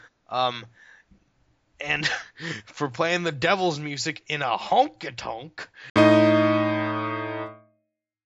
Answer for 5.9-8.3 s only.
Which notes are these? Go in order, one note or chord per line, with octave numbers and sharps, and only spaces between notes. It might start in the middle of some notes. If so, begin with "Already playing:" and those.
A2 D#4 D#5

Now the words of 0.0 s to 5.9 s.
Um and for playing the devil's music in a honky tonk